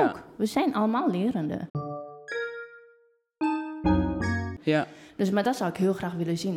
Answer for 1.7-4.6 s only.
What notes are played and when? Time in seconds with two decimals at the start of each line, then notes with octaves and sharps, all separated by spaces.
1.75 D3
2.28 A#4 G#6
3.41 D#4 A5 E7
3.84 C2 F2 F#3 D#4 G#5
4.20 F#2 A#3 G#6 A#6 C#7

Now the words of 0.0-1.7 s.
ook. We zijn allemaal lerende.